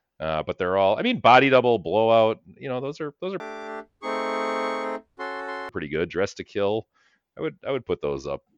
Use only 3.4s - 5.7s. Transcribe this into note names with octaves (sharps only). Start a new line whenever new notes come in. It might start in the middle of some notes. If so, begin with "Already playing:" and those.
Already playing: A3 D4 G4 D6
A3 C4 D#4 G#4 C#6
C#4 F#4 A4 C6
C6